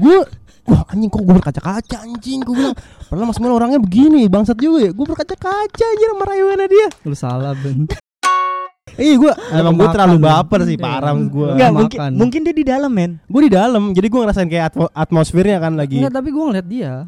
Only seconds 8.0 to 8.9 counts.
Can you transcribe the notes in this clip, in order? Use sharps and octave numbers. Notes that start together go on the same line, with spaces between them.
F#4 C#5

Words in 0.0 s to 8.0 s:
Gua wah anjing kok gua berkaca-kaca anjing gua bilang. Padahal Mas Mel orangnya begini, bangsat juga ya. Gua berkaca-kaca anjir sama rayuannya dia. Lu salah Ben.